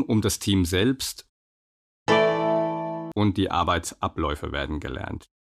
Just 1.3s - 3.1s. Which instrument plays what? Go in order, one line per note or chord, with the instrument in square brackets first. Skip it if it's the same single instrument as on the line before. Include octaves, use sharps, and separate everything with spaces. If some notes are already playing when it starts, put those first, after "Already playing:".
[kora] E3 A3 D5 [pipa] E4 A4